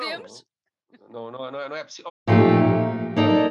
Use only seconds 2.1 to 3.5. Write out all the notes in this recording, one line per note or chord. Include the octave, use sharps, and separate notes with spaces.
A#2 F3 A3 D#4 G4
A#3 D#4 A4 D5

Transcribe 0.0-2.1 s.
Podemos? Não, não, não, é, não é possível.